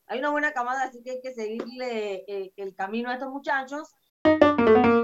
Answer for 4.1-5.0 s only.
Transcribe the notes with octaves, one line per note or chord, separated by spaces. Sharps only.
D#4
D4
A#3
A3
B3
A#3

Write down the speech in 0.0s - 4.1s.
Hay una buena camada, así que hay que seguirle eh, el camino a estos muchachos